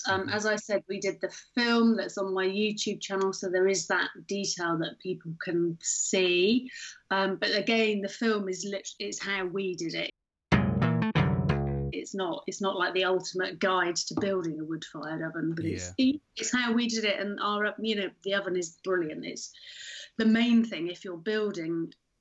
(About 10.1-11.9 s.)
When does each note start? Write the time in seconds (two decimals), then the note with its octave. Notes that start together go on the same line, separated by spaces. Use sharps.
10.52 C2 F#2 A#2 G#3
10.82 A#2 E3
11.02 A3
11.15 C2 F#2 D3 E3
11.49 C#2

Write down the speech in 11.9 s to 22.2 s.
It's not it's not like the ultimate guide to building a wood fired oven, but it's it's how we did it. And our you know the oven is brilliant. It's the main thing if you're building